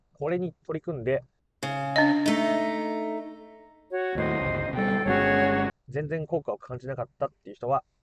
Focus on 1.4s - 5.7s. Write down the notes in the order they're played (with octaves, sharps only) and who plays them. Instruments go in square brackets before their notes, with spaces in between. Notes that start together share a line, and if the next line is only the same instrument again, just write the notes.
[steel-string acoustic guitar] C#3
[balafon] D4 D#5
[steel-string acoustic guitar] A3 D#4
[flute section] F#4 C#5
[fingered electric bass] D#2 A2 [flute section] C5 D#5
[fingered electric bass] G1 C#2
[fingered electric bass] B2 G3 [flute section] A4 G5
[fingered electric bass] G1 G#3 C#4 [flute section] F#4 G#4 C#5